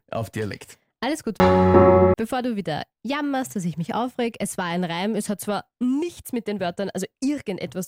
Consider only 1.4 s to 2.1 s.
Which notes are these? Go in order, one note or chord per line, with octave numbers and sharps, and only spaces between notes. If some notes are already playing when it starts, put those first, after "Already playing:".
Already playing: F#2 F#3
F#2 F#3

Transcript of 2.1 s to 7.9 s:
bevor du wieder jammerst, dass ich mich aufreg. Es war ein Reim. Es hat zwar nichts mit den Wörtern, also irgendetwas